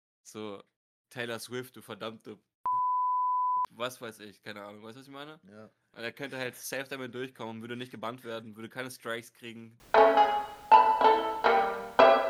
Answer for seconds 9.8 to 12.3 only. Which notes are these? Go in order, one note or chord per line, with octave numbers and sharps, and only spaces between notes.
A3 C#4
G#4
A5 B5
E4 A4
G3 A#3
G4 C#5 E5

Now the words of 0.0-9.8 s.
so, Taylor Swift, du verdammte was weiß ich, keine Ahnung. Weißt du, was ich meine? Ja. Und er könnte halt safe damit durchkommen, würde nicht gebannt werden, würde keine Strikes kriegen,